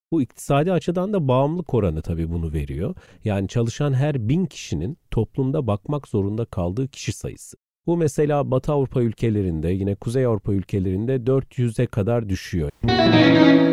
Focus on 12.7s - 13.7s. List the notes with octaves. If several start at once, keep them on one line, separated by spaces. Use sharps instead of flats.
A#2 F#4
E4
F#3
E3 D#4
C#4
D#4
C#4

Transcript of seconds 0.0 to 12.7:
Bu iktisadi açıdan da bağımlılık oranı tabii bunu veriyor. Yani çalışan her bin kişinin toplumda bakmak zorunda kaldığı kişi sayısı. Bu mesela Batı Avrupa ülkelerinde yine Kuzey Avrupa ülkelerinde 400'e kadar düşüyor.